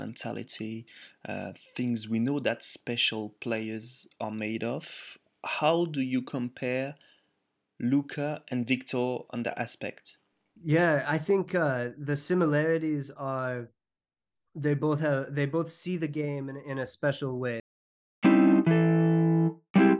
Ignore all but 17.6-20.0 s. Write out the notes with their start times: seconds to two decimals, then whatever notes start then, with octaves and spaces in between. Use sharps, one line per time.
18.24 G3 C4 C#4 D#4 E4
18.66 E3 A4
19.76 G3 G#3 C4 E4 G4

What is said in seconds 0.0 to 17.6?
mentality, uh, things we know that special players are made of. How do you compare Luka and Victor on that aspect? Yeah, I think uh, the similarities are they both have they both see the game in, in a special way.